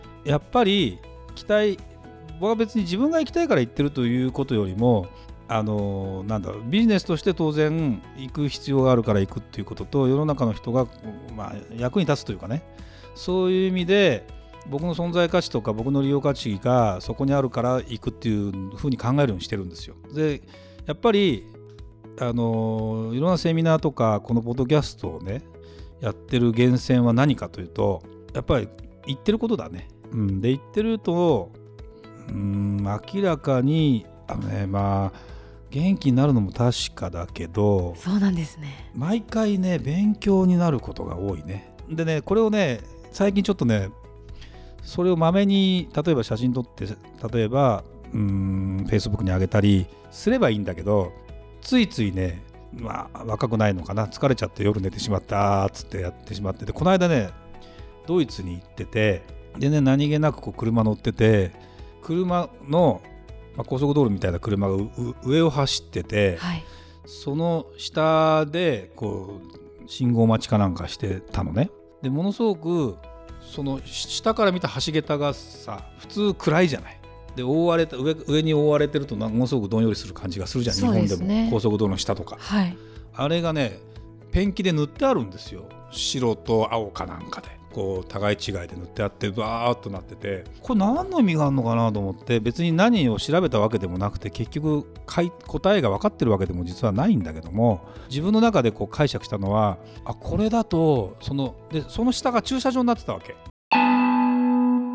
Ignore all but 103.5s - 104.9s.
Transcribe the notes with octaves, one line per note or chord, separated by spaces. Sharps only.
B3 G#5 A5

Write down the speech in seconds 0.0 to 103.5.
やっぱり期待僕は別に自分が行きたいから行ってるということよりもあのなんだろうビジネスとして当然行く必要があるから行くっていうことと世の中の人が、まあ、役に立つというかねそういう意味で僕の存在価値とか僕の利用価値がそこにあるから行くっていうふうに考えるようにしてるんですよ。でやっぱりあのいろんなセミナーとかこのポッドキャストをねやってる源泉は何かというとやっぱり言ってることだね。うん、で言ってるとうん明らかにあのねまあ元気になるのも確かだけどそうなんですね。毎回ね勉強になることが多いね。でねこれをね最近ちょっとねそれをまめに例えば写真撮って例えばうんフェイスブックに上げたりすればいいんだけどついついねまあ若くないのかな。疲れちゃって夜寝てしまったっつってやってしまって。てこの間ねドイツに行っててでね何気なくこう車乗ってて車のまあ、高速道路みたいな車が上を走ってて、はい、その下でこう信号待ちかなんかしてたのね。でものすごくその下から見た橋桁がさ普通暗いじゃない。で覆われた上上に覆われてるとものすごくどんよりする感じがするじゃん、ね、日本でも高速道路の下とか、はい、あれがねペンキで塗ってあるんですよ白と青かなんかで。こう互い違いで塗ってあってバーっとなっててこれ何の意味があるのかなと思って別に何を調べたわけでもなくて結局答えが分かってるわけでも実はないんだけども自分の中でこう解釈したのはあこれだとそのでその下が駐車場になってたわけ。